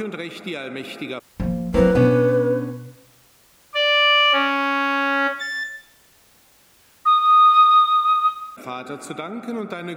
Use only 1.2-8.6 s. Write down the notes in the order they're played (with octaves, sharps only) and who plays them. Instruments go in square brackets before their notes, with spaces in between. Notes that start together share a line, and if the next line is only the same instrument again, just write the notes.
[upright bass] F3 A#3
[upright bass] F#3 E4 [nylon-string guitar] A#3 C4 [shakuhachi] B4
[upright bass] B2 [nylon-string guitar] B3 C#4 D4
[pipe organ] D5
C#4
A6
[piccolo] D#6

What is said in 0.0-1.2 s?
und recht, dir, allmächtiger